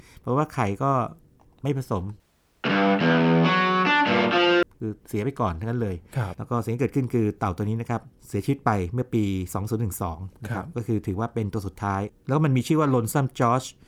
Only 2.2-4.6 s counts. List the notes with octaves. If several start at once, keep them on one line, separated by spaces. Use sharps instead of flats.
D2 G2
E2
F#3
D4
G2 A#2
F3